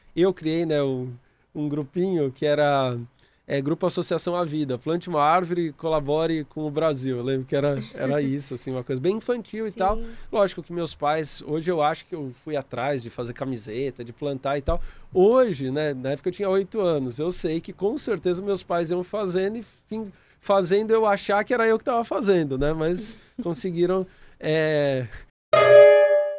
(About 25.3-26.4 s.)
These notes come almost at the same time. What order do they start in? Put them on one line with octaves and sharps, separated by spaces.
D#5 G#4 D5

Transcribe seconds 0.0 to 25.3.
eu criei né, um, um grupinho que era é, Grupo Associação à Vida, plante uma árvore e colabore com o Brasil. Eu lembro que era, era isso, assim, uma coisa bem infantil Sim. e tal. Lógico que meus pais, hoje eu acho que eu fui atrás de fazer camiseta, de plantar e tal. Hoje, né, na época eu tinha oito anos, eu sei que com certeza meus pais iam fazendo e fazendo eu achar que era eu que estava fazendo, né? Mas conseguiram é,